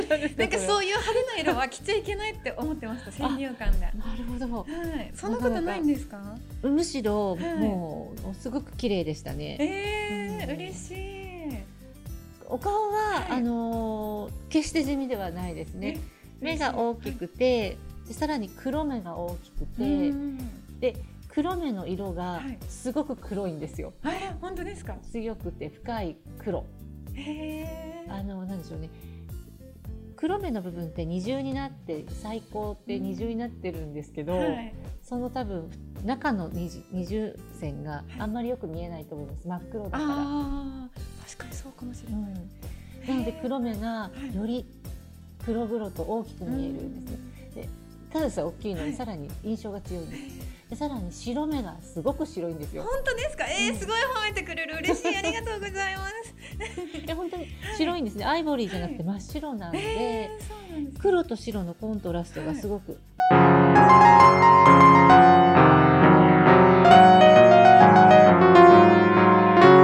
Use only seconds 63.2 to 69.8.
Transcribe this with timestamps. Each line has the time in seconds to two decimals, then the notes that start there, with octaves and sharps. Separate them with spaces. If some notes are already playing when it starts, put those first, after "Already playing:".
Already playing: F#5
63.31 F#2 C#3 F3
63.75 F2 C3 F#3 G#5
63.89 C6
64.01 G#5
64.05 A#5
64.20 F#2 C#3 F#3 C6
64.42 A#5
64.65 F2 C#3 F3 C6
64.81 C6
64.95 A#5
65.10 F#2 F3 F#5
65.55 F2 C3 D#3
66.01 F2 D#3 F#3
66.45 F2 C3 F#3
66.85 F5
66.90 G#2 F#3 F#5
67.21 D#5
67.36 A#2 F#3 D#5
67.51 F5
67.65 F#5
67.80 G#2 D#3 F#3 G#5
67.96 F#5
68.11 D#5
68.26 F#2 F3
68.41 F#4
68.55 F4
68.71 G#2 F#3
69.16 G#2 F#3
69.57 F4
69.61 C#3 F#3 F#4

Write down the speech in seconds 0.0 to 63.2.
なんかそういう派手な色は着ちゃいけないって思ってました先入観で。なるほど、はい、そんなことないんですか？むしろ、はい、もうすごく綺麗でしたね。えー、うん、嬉しい。お顔は、はい、あのー、決して地味ではないですね目が大きくて、でさらに黒目が大きくてで黒目の色がすごく黒いんですよ。はい、本当ですか？強くて深い黒。へあのなんでしょうね。黒目の部分って二重になって最高って二重になってるんですけど、うんはい、その多分中の二重線があんまりよく見えないと思います。真っ黒だから。確かにそうかもしれない。うん、なので黒目がより黒々と大きく見えるんですね。でただでさえ大きいのにさらに印象が強いんです。でさらに白目がすごく白いんですよ。本当ですか？えー、すごい褒めてくれる嬉しいありがとうございます。え本当に白いんですね。アイボリーじゃなくて真っ白なので、えー、黒と白のコントラストがすごく